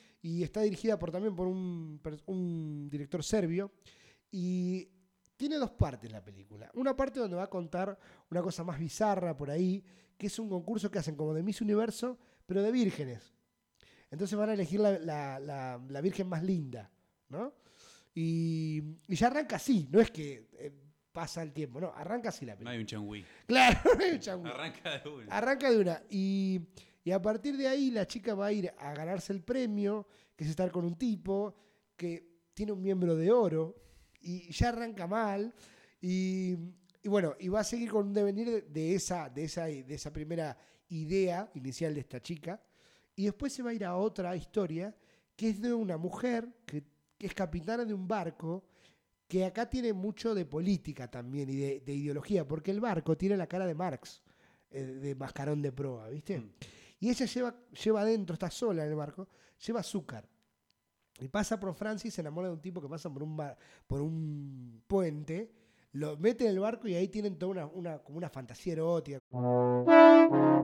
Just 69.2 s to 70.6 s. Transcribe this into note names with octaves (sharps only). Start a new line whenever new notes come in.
B2
D4 E4
C#3 F3 D#4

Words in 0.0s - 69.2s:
y está dirigida por, también por un, un director serbio, y tiene dos partes la película. Una parte donde va a contar una cosa más bizarra por ahí, que es un concurso que hacen como de Miss Universo, pero de vírgenes. Entonces van a elegir la, la- la- la virgen más linda, ¿no? Y, y ya arranca así, no es que eh, pasa el tiempo, no, arranca así la No película. hay un changui. Claro, no hay un changüí. Arranca de una. Arranca de una. Y, y a partir de ahí la chica va a ir a ganarse el premio, que es estar con un tipo que tiene un miembro de oro y ya arranca mal. Y, y bueno, y va a seguir con un devenir de, esa, de, esa, de esa primera idea inicial de esta chica. Y después se va a ir a otra historia, que es de una mujer que, que es capitana de un barco que acá tiene mucho de política también y de, de ideología, porque el barco tiene la cara de Marx, eh, de mascarón de proa, ¿viste? Mm. Y ella lleva, lleva adentro, está sola en el barco, lleva azúcar. Y pasa por Francia se enamora de un tipo que pasa por un, bar- por un puente, lo mete en el barco y ahí tienen toda una, una- como una fantasía erótica